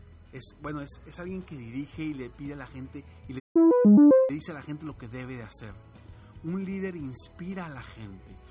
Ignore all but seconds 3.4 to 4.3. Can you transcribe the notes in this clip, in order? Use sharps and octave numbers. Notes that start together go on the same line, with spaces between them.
E4
B4
G#3
D4
C5